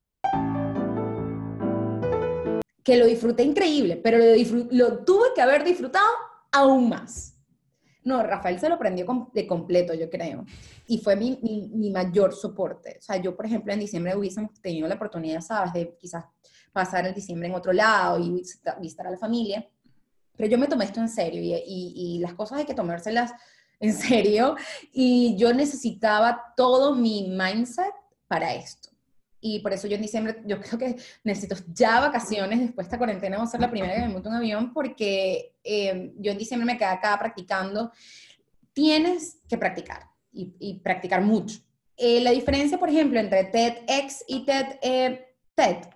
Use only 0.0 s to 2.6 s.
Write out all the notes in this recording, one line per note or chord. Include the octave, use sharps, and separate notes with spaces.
G5
A1 A5
D5
A2 G3 B3 D5
A4
A1
A2 G3 B3
E2 B4
A4
B4
E3 A3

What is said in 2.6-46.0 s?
Que lo disfruté increíble, pero lo, tuve que haber disfrutado aún más. No, Rafael se lo prendió de completo, yo creo. Y fue mi, mayor soporte. O sea, yo, por ejemplo, en diciembre hubiésemos tenido la oportunidad, ¿sabes?, de quizás pasar el diciembre en otro lado y visitar a la familia. Pero yo me tomé esto en serio y las cosas hay que tomárselas en serio. Y yo necesitaba todo mi mindset para esto. Y por eso yo en diciembre, yo creo que necesito ya vacaciones, después de esta cuarentena va a ser la primera que me monto un avión, porque eh, yo en diciembre me quedé acá practicando. Tienes que practicar y, practicar mucho. Eh, la diferencia, por ejemplo, entre TEDx y TED, eh, TED,